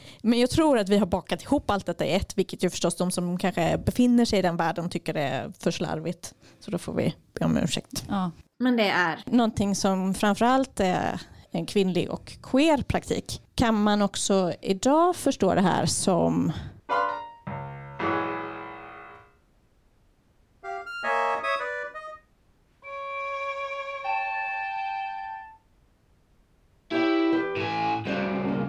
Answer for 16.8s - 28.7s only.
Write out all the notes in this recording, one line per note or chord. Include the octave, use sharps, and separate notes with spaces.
D4 B4 D5 F5 B5 C6
A#5
C#2
A#1 E3 F#3 G#3
G4 F5
F6
A#3 C#5 D#5 E5 G#5
C#5 E5 D#6
B4 D5
D#5
C#5 D7
G5 A5 E7
E4 G4 C#5 G5
E2 G4 B4
A2 E3 G#5
C2 C#3 F#4 C5 D5
A#3